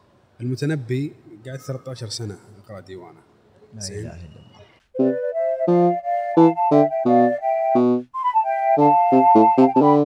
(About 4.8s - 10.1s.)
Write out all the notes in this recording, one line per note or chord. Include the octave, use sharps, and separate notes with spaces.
C5
C3 B4 D5
D5
C5 E5
E5
F3 D5 F5
D5 F5
E3 F5 A5
F5 A5
D3 E5 G5
E5 G5
B2 D5 F5
F5
E5 G5
B2
C6
B5
A5
E5 G5
D3 F5 A5
C3
A2
C3 F5
G5
C3 A5
D3 G5 B5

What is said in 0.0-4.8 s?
المتنبي قعدت 13 سنة اقرا ديوانة. لا. إله إلا الله.